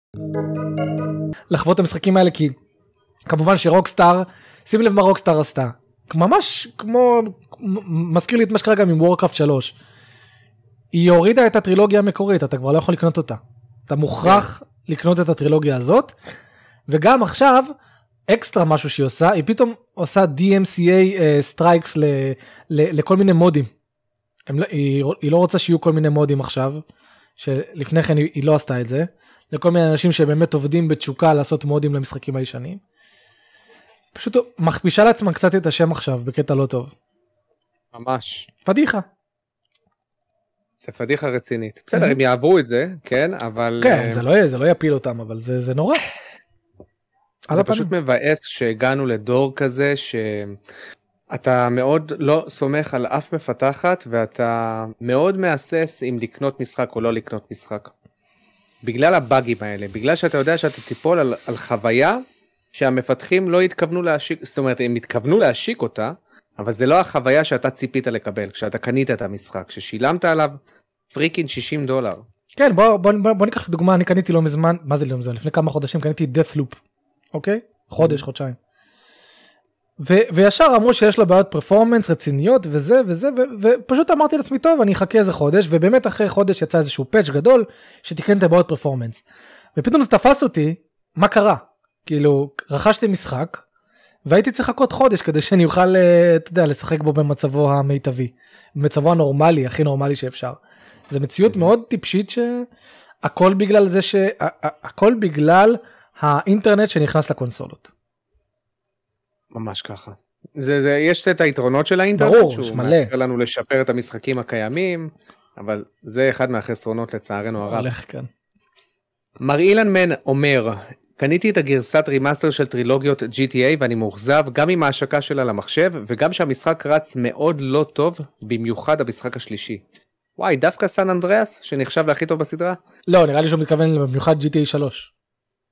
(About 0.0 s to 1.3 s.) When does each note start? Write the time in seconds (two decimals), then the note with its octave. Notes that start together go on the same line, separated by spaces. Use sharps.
0.14 G#2 D#3
0.34 G#4 B4
0.55 B4 D#5
0.78 C#5 F5
0.98 B4 D#5